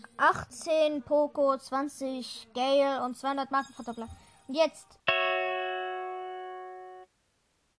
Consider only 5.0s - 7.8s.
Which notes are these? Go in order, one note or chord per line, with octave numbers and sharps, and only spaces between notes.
F#4 C#5 E5